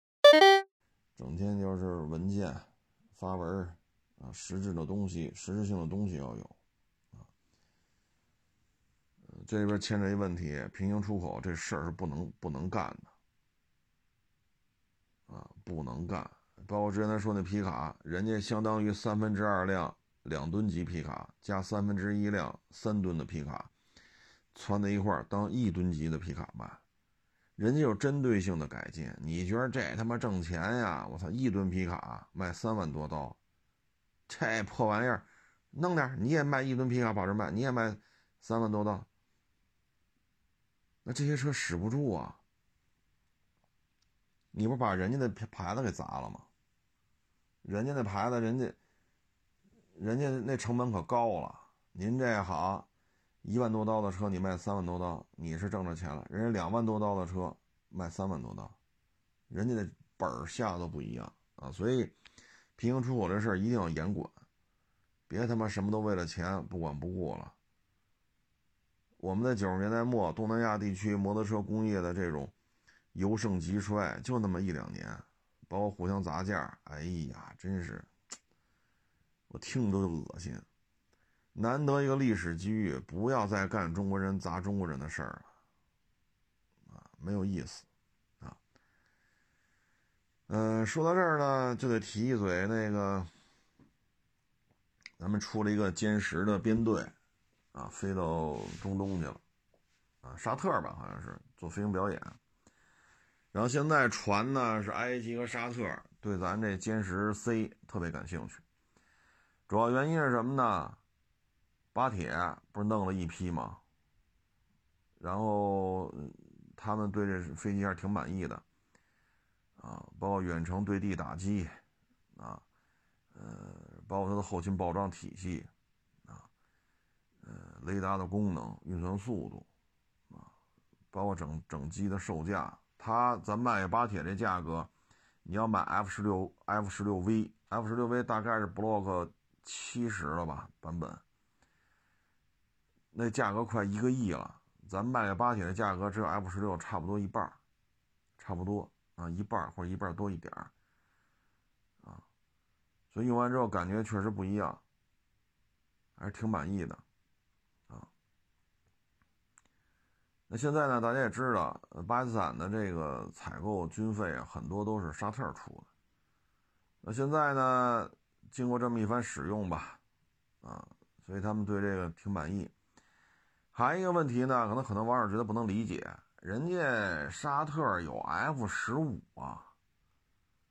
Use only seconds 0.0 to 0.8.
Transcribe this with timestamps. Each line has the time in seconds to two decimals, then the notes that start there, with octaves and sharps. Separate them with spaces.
0.24 D5
0.33 D#4
0.41 G4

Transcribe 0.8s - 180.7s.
整天就是文件、发文啊，实质的东西、实质性的东西要有啊。这里边牵扯一问题，平行出口这事儿是不能不能干的啊，不能干。包括之前他说那皮卡，人家相当于三分之二辆两吨级皮卡加三分之一辆三吨的皮卡，攒在一块儿当一吨级的皮卡卖，人家有针对性的改进。你觉得这他妈挣钱呀？我操，一吨皮卡卖三万多刀，这破玩意儿，弄点你也卖一吨皮卡保值卖，你也卖三万多刀，那这些车使不住啊！你不把人家的牌子给砸了吗？人家那牌子，人家，人家那成本可高了。您这好，一万多刀的车你卖三万多刀，你是挣着钱了。人家两万多刀的车卖三万多刀，人家的本儿下都不一样啊。所以，平行出口这事儿一定要严管，别他妈什么都为了钱不管不顾了。我们在九十年代末，东南亚地区摩托车工业的这种由盛及衰，就那么一两年。包括互相砸价，哎呀，真是，我听着都恶心。难得一个历史机遇，不要再干中国人砸中国人的事儿了，啊，没有意思，啊。嗯，说到这儿呢，就得提一嘴那个，咱们出了一个歼十的编队，啊，飞到中东去了，啊，沙特吧，好像是做飞行表演。然后现在传呢是埃及和沙特对咱这歼十 C 特别感兴趣，主要原因是什么呢？巴铁不是弄了一批吗？然后他们对这飞机还是挺满意的，啊，包括远程对地打击，啊，呃，包括它的后勤保障体系，啊，呃，雷达的功能、运算速度，啊，包括整整机的售价。它咱卖给巴铁这价格，你要买 F 十六 F 十六 V，F 十六 V 大概是 Block 七十了吧版本，那价格快一个亿了。咱卖给巴铁的价格只有 F 十六差不多一半 差不多啊一半或者一半多一点啊，所以用完之后感觉确实不一样，还是挺满意的。啊那现在呢？大家也知道，巴基斯坦的这个采购军费啊，很多都是沙特出的。那现在呢，经过这么一番使用吧，啊，所以他们对这个挺满意。还有一个问题呢，可能很多网友觉得不能理解，人家沙特有 F 十五啊，